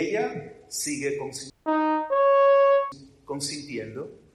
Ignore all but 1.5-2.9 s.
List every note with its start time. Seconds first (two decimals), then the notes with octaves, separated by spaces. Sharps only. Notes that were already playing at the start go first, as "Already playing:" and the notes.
1.67 D#4
2.11 C#5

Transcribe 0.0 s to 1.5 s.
ella sigue